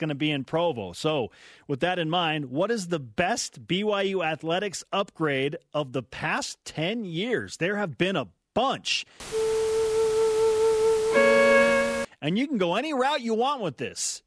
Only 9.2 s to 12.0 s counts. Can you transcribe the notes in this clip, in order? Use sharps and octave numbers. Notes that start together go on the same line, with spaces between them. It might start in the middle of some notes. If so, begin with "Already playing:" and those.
A4
A#3 C#5